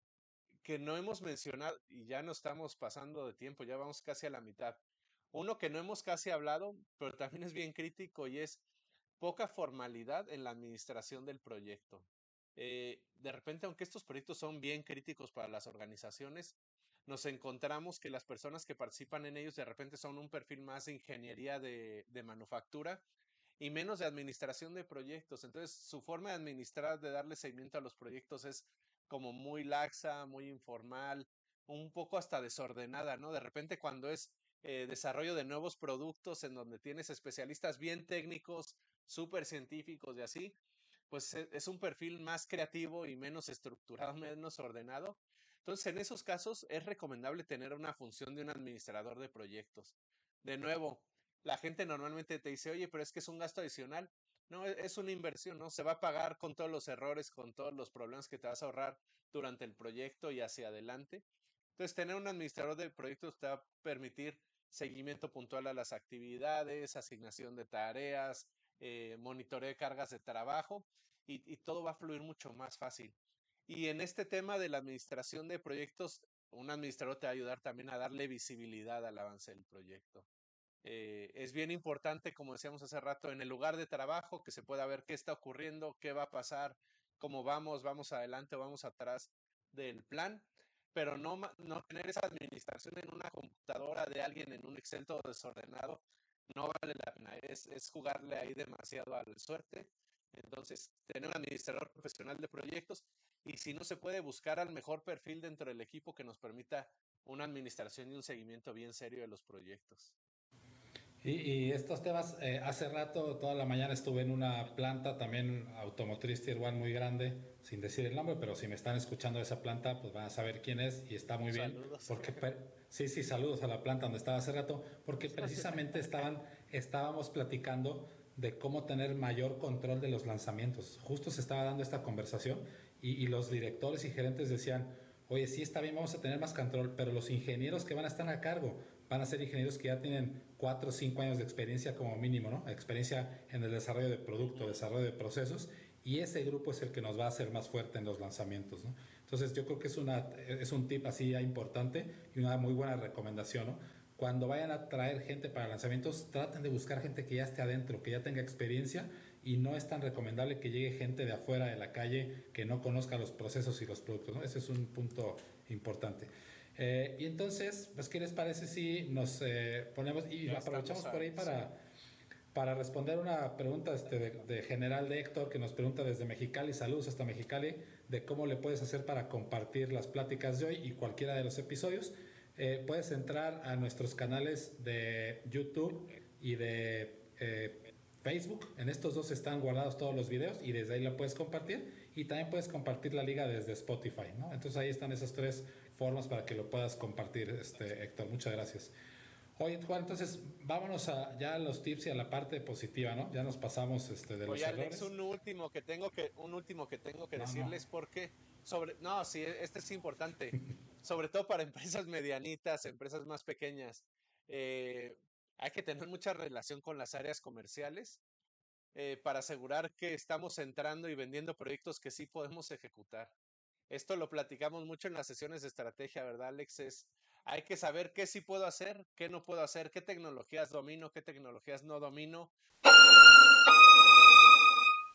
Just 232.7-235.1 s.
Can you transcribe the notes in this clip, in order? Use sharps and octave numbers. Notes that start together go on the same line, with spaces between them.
F6
D#6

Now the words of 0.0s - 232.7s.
que no hemos mencionado y ya no estamos pasando de tiempo, ya vamos casi a la mitad. Uno que no hemos casi hablado, pero también es bien crítico y es poca formalidad en la administración del proyecto. Eh, de repente, aunque estos proyectos son bien críticos para las organizaciones, nos encontramos que las personas que participan en ellos de repente son un perfil más de ingeniería de, manufactura y menos de administración de proyectos. Entonces, su forma de administrar, de darle seguimiento a los proyectos es como muy laxa, muy informal, un poco hasta desordenada, ¿no? De repente cuando es eh, desarrollo de nuevos productos en donde tienes especialistas bien técnicos, súper científicos y así, pues e, es un perfil más creativo y menos estructurado, menos ordenado. Entonces, en esos casos es recomendable tener una función de un administrador de proyectos. De nuevo, la gente normalmente te dice, oye, pero es que es un gasto adicional. No, e, es una inversión, ¿no? Se va a pagar con todos los errores, con todos los problemas que te vas a ahorrar durante el proyecto y hacia adelante. Entonces, tener un administrador de proyectos te va a permitir seguimiento puntual a las actividades, asignación de tareas, eh, monitoreo de cargas de trabajo y, todo va a fluir mucho más fácil. Y en este tema de la administración de proyectos, un administrador te va a ayudar también a darle visibilidad al avance del proyecto. Eh, es bien importante, como decíamos hace rato, en el lugar de trabajo, que se pueda ver qué está ocurriendo, qué va a pasar, cómo vamos, vamos adelante, vamos atrás del plan, pero no, no tener esa administración en una computadora de alguien en un Excel todo desordenado, no vale la pena, es, es jugarle ahí demasiado a la suerte. Entonces, tener un administrador profesional de proyectos y si no se puede buscar al mejor perfil dentro del equipo que nos permita una administración y un seguimiento bien serio de los proyectos. Y, estos temas, eh, hace rato, toda la mañana estuve en una planta también automotriz igual muy grande, sin decir el nombre, pero si me están escuchando de esa planta, pues van a saber quién es y está muy bien. Porque, sí, sí, saludos a la planta donde estaba hace rato, porque precisamente estaban, estábamos platicando de cómo tener mayor control de los lanzamientos. Justo se estaba dando esta conversación y, los directores y gerentes decían, oye, sí está bien, vamos a tener más control, pero los ingenieros que van a estar a cargo van a ser ingenieros que ya tienen 4 o 5 años de experiencia como mínimo, ¿no? Experiencia en el desarrollo de producto, desarrollo de procesos, y ese grupo es el que nos va a hacer más fuerte en los lanzamientos, ¿no? Entonces yo creo que es, una, es un tip así ya importante y una muy buena recomendación, ¿no? Cuando vayan a traer gente para lanzamientos, traten de buscar gente que ya esté adentro, que ya tenga experiencia y no es tan recomendable que llegue gente de afuera de la calle que no conozca los procesos y los productos, ¿no? Ese es un punto importante. Eh, y entonces, pues, ¿qué les parece si nos eh, ponemos y aprovechamos por ahí para, para responder una pregunta este, de, general de Héctor que nos pregunta desde Mexicali, saludos hasta Mexicali, de cómo le puedes hacer para compartir las pláticas de hoy y cualquiera de los episodios. Eh, puedes entrar a nuestros canales de YouTube y de Facebook. En estos dos están guardados todos los videos y desde ahí lo puedes compartir. Y también puedes compartir la liga desde Spotify. ¿no? Entonces ahí están esas tres formas para que lo puedas compartir, este, Héctor. Muchas gracias. Oye, Juan, entonces vámonos a, ya a los tips y a la parte positiva, ¿no? Ya nos pasamos este, de los Oye, Alex, un último que tengo que, un último que tengo que decirles porque sobre, no, sí, este es importante, sobre todo para empresas medianitas, empresas más pequeñas. Eh, hay que tener mucha relación con las áreas comerciales eh, para asegurar que estamos entrando y vendiendo proyectos que sí podemos ejecutar. Esto lo platicamos mucho en las sesiones de estrategia, ¿verdad, Alex? hay que saber qué sí puedo hacer, qué no puedo hacer, qué tecnologías domino, qué tecnologías no domino.